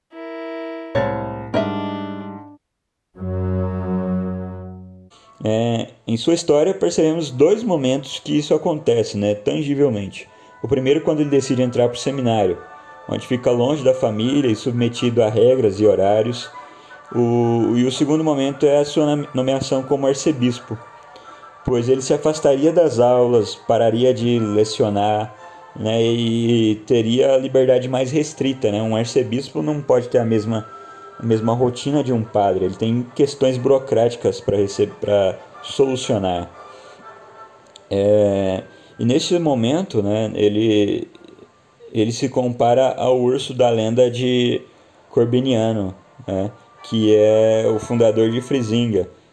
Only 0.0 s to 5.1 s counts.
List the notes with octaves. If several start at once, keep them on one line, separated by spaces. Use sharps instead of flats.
E4 A#4
C2 A2 G#3 C4 C#5 A6
G#2 G3 D4 A#4 D#5 E5
F#2 F#3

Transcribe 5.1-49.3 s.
É, em sua história percebemos dois momentos que isso acontece, né? Tangivelmente. O primeiro quando ele decide entrar para o seminário onde fica longe da família e submetido a regras e horários. O, e o segundo momento é a sua nomeação como arcebispo, pois ele se afastaria das aulas, pararia de lecionar né, e teria a liberdade mais restrita. Né? Um arcebispo não pode ter a mesma, a mesma rotina de um padre, ele tem questões burocráticas para solucionar. É, e nesse momento, né, ele, ele se compara ao urso da lenda de Corbiniano, né, que é o fundador de Frisinga.